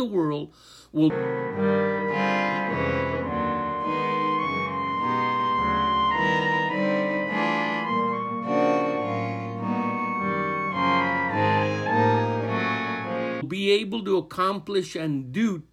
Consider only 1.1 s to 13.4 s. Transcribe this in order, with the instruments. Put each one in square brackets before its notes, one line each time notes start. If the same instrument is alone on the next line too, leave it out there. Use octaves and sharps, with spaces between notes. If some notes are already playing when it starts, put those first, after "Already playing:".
Already playing: [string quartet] C3 D#3 F#3 A3
[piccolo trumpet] B5
[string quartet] G2 D#3 G3 [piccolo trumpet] B5
[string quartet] D3 G3 C4 F4 G#4
F2 C3 E3 G#3 C#4
[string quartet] D#2 D3 F#3 [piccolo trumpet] C6
[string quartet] D#3 G#3 B3 D#4
[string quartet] F#2 C#3 E3 G#3 C#4 [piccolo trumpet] C#6
[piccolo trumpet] C6
[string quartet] B2 G#3 B3 D#4 G4
D2 C#3 F#3
[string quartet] D#3 G3 B3 E4 [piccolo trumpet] A#5
[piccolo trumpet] A#5
[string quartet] D3 G3 C4 D#4 [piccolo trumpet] B5
[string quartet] E3 A3 D4 F4 G#4
[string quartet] A#2 G3 A#3 [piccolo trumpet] C6
[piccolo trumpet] C#6
[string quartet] C#3 F3 A#3 D4 F#4 [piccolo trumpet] C#6
[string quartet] A2 F#3 A#3 C#4 F4
[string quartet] A#2 G3 B3 D#4 F#4 [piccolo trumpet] C#6
[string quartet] F#2 D#3 G3
[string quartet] F#2 C#3 F3 A#3 C#4 [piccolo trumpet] C6
[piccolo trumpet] B5
[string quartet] G#2 D#3 G#3 C4 D#4 [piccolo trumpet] A5
[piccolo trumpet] G#5
[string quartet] A2 F3 A#3 D#4 G4 [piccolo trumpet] A5
[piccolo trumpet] G#5
[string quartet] A#2 F#3 A3 C#4
A#2 F3 G#3 C#4